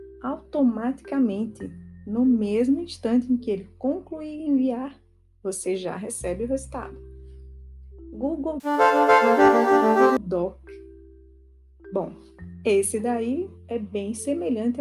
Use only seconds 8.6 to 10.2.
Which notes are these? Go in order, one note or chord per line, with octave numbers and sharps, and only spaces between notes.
D4
A4 C5 F5
D4
A4 C5 F5
A#3
D4 G4
A#3
D4 G4
A3
C4 G4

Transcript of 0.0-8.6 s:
automaticamente no mesmo instante em que ele concluir e enviar, você já recebe o resultado. Google